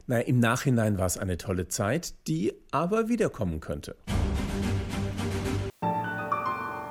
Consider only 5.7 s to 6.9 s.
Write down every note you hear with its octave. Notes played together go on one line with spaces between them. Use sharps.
A#1 A2 A5
F#6
D#6
D6
C6